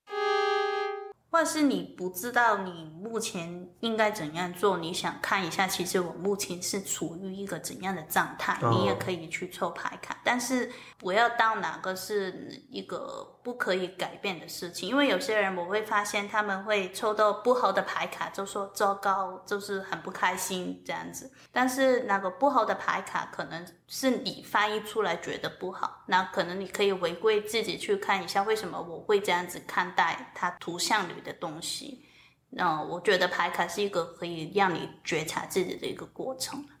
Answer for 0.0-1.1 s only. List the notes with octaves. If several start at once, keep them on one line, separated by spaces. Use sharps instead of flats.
G4 G#4